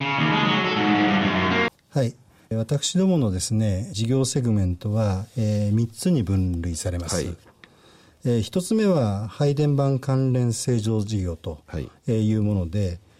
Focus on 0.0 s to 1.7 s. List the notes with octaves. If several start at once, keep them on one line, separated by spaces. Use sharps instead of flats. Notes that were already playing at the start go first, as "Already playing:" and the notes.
C#3
D#2
G#3
F#3
A4
G#2
G#2
G2
F#2
F#2
A#3